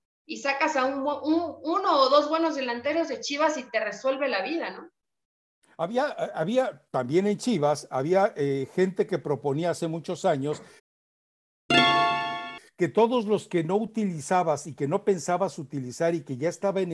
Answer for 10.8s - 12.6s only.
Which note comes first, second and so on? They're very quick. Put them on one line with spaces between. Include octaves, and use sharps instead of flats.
F5 A5 C#6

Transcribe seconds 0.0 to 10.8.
y sacas a un, uno o dos buenos delanteros de Chivas y te resuelve la vida, ¿no? Había, había también en Chivas, había eh, gente que proponía hace muchos años